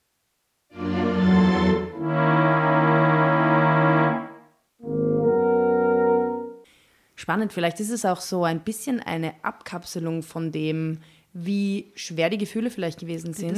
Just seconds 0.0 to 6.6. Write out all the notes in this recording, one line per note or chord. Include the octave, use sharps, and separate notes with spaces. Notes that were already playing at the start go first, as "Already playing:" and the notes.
F#2 A#3 D4 F4 D5
E2 F#3 A4 C6 A6
D#3 A#3 C#4 E4
G#1 A#3
F#2 B3 A#4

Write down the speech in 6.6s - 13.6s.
spannend, vielleicht ist es auch so ein bisschen eine Abkapselung von dem, wie schwer die Gefühle vielleicht gewesen sind.